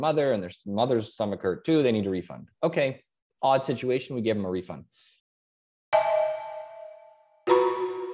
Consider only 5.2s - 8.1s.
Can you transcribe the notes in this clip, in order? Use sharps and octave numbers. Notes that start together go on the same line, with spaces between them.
D#5 E5 G#5 A5
F4 F#4 B4 A#5 B5 C#6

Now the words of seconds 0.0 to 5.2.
mother and their mother's stomach hurt too they need a refund. Okay odd situation we gave them a refund.